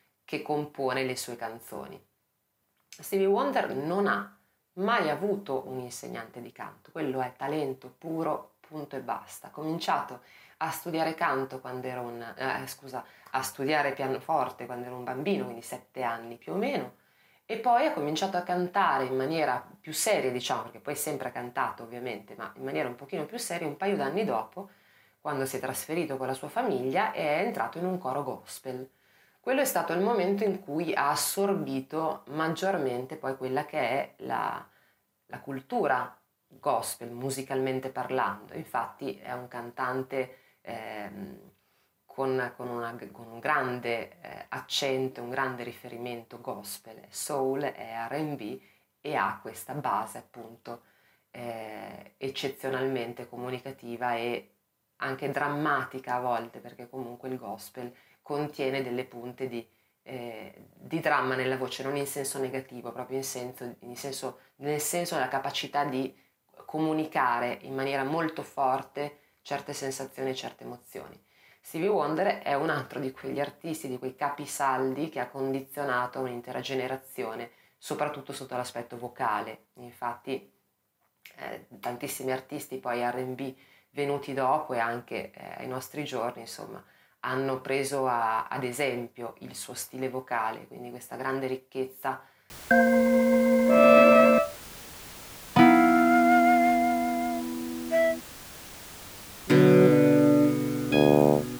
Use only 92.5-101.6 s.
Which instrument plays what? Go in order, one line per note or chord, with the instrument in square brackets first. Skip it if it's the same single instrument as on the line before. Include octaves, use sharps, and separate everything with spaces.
[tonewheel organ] A#3 C5
[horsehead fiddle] D5 E5
[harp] B3 E4 [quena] F5
[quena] E5
[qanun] B2 D3 [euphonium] F#3
[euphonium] D4
[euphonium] D2 [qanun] G#5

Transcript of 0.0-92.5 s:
che compone le sue canzoni. Stevie Wonder non ha mai avuto un insegnante di canto, quello è talento puro, punto e basta. Ha cominciato a studiare canto quando ero un, eh, scusa, a studiare pianoforte quando ero un bambino, quindi sette anni più o meno, e poi ha cominciato a cantare in maniera più seria, diciamo, perché poi sempre ha cantato ovviamente, ma in maniera un pochino più seria un paio d'anni dopo, quando si è trasferito con la sua famiglia è entrato in un coro gospel. Quello è stato il momento in cui ha assorbito maggiormente poi quella che è la, la cultura gospel, musicalmente parlando. Infatti è un cantante... Eh, con, con, una, con un grande eh, accento, un grande riferimento gospel, soul e RB e ha questa base appunto eh, eccezionalmente comunicativa e anche drammatica a volte perché comunque il gospel contiene delle punte di, eh, di dramma nella voce, non in senso negativo, proprio in senso, in senso, nel senso della capacità di comunicare in maniera molto forte certe sensazioni e certe emozioni. Stevie Wonder è un altro di quegli artisti, di quei capisaldi che ha condizionato un'intera generazione, soprattutto sotto l'aspetto vocale. Infatti eh, tantissimi artisti poi RB venuti dopo e anche eh, ai nostri giorni, insomma, hanno preso a, ad esempio il suo stile vocale, quindi questa grande ricchezza,